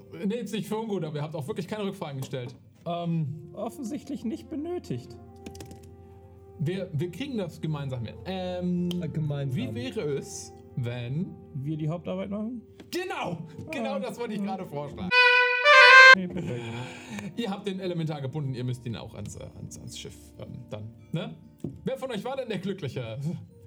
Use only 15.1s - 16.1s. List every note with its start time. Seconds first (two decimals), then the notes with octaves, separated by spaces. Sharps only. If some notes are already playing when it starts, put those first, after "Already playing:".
Already playing: B4
15.64 D5
15.73 C5
15.81 B4
15.90 C5